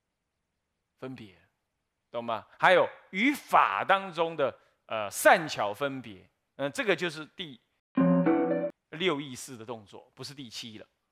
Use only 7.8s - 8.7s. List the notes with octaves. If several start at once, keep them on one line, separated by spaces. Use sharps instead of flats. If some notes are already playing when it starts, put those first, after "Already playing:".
F3 F#3 C4
D4 E4 B4 F#5
D5